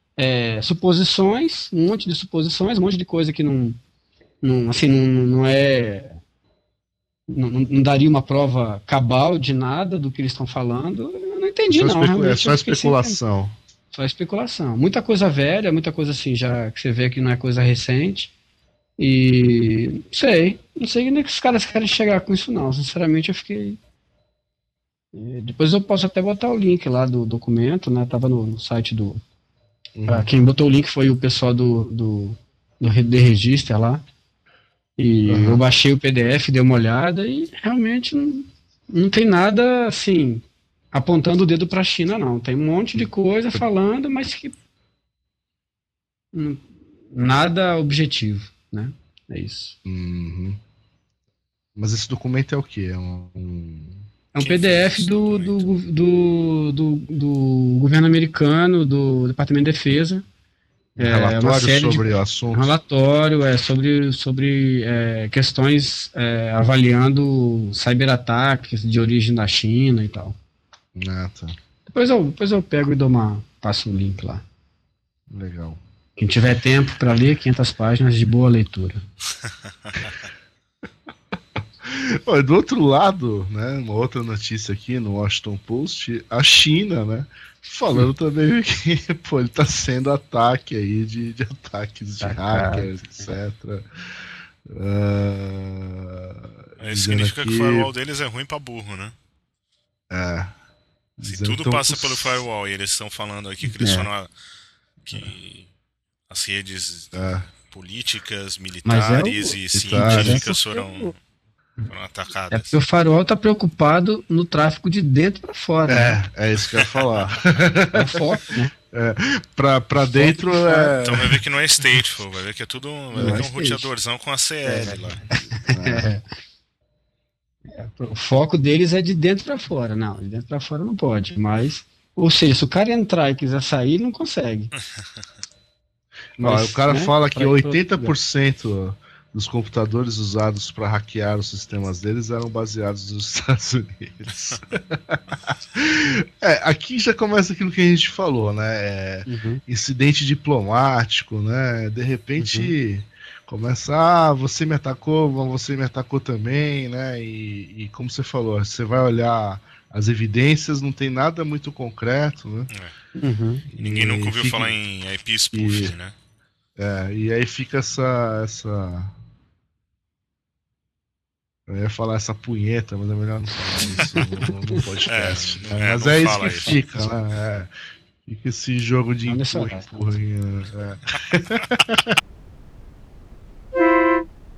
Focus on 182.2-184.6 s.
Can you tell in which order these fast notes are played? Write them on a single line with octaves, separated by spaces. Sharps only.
C5 F4 E4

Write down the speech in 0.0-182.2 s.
é, suposições, um monte de suposições, um monte de coisa que não. não assim, não, não é não, não- daria uma prova cabal de nada do que eles estão falando. Eu não entendi, Só não. é só sem especulação. Só especulação. Muita coisa velha, muita coisa assim, já que você vê que não é coisa recente. E não sei, não sei é que os caras querem chegar com isso não. Sinceramente eu fiquei. E Depois eu posso até botar o link lá do documento, né? Tava no, no site do. Uhum. Ah, quem botou o link foi o pessoal do, do, do Register lá. E Uhum. eu baixei o PDF, dei uma olhada e realmente não, não tem nada assim apontando o dedo para a China, não. Tem um monte de coisa falando, mas que nada objetivo, né? É isso. Uhum. Mas esse documento é o quê? É um. um- É um PDF do, do, do, do, do governo americano, do Departamento de Defesa. É, uma relatório de- sobre o Um assunto. relatório é sobre, sobre é, questões é, avaliando cyberataques de origem da China e tal. Ah, tá. Depois eu, depois eu pego e dou uma. passo o link lá. Legal. Quem tiver tempo para ler 500 páginas de boa leitura. Olha, do outro lado, né, uma outra notícia aqui no Washington Post, a China, né, falando também que, pô, ele tá sendo ataque aí de, de ataques de Atacado. hackers, etc. Ah, Isso significa que o firewall deles é ruim pra burro, né? É. Se Dizendo tudo tão passa pelo firewall e eles estão falando aqui que eles É. a- que as redes É. políticas, é militares o- e científicas É foram, foram É atacadas. porque o farol tá preocupado no tráfico de dentro para fora. né? É, é isso que eu ia falar. É o foco, né? pra, pra dentro é. Então vai ver que não é stateful, vai ver que é tudo um, vai Não ver é que é um stateful. roteadorzão com a CL lá. É. É, O foco deles é de dentro para fora. Não, de dentro para fora não pode. Mas, ou seja, se o cara entrar e quiser sair, não consegue. Ó, o cara né, fala que pra ir pra outro lugar. 80% dos computadores usados para hackear os sistemas deles eram baseados nos Estados Unidos. é, aqui já começa aquilo que a gente falou, né? É, Uhum. incidente diplomático, né? De repente começa, ah, você me atacou, você me atacou também, né? E, e como você falou, você vai olhar as evidências, não tem nada muito concreto, né? Uhum. E ninguém nunca E ouviu fica- falar em IP spoofing, né? É, e aí fica essa. essa... Eu ia falar essa punheta, mas é melhor não falar isso no, no- podcast. É, né? é, mas é isso que isso. fica, né? É. Fica esse jogo de empurra, empurra, é.